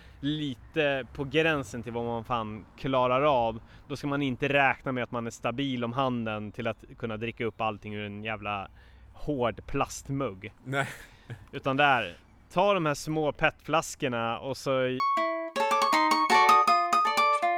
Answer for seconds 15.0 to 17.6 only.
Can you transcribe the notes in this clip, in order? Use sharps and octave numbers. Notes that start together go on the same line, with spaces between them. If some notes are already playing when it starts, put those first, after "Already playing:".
Already playing: C#6
E4
A4 C#5
D6
C#6
D#4 C6
C#6
F#4 A4 D5 C#6
D#6
F4 D#6
D#6
A4 D5
D6
F4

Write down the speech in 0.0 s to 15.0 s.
lite på gränsen till vad man fan klarar av. Då ska man inte räkna med att man är stabil om handen till att kunna dricka upp allting ur en jävla hård plastmugg. Nej. Utan där, ta de här små petflaskorna och så